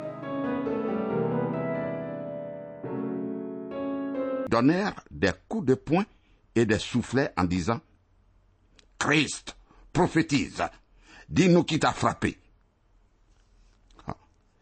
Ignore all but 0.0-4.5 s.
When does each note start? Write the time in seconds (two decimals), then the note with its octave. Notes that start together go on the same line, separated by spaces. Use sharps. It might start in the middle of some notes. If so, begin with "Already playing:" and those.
Already playing: C3 D#3 G#3 D#4 E4 D#5 E5
0.22 C#4 C#5
0.44 B3 B4
0.66 A3 A4
0.88 G3 G4
1.09 C3 E3 G#3 A#3 A#4
1.32 B3 B4
1.53 E4 E5
1.74 D4 D5
2.83 C#3 F#3 A3
3.71 C#4 C#5
4.14 C4 C5